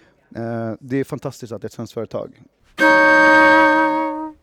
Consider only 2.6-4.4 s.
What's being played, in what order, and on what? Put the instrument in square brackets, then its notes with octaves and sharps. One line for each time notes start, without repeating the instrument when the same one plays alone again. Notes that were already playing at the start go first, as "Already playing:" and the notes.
[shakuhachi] D#4 [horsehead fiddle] C#5 [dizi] G6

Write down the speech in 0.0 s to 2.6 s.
Eh, det är fantastiskt att ett svenskt företag